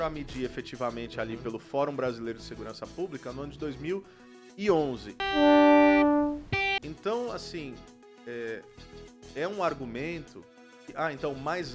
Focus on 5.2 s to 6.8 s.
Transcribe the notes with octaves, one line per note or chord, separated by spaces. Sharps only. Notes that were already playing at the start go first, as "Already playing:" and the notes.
Already playing: G4
D4
G4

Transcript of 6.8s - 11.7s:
Então, assim, é, é um argumento. Que, ah, então mais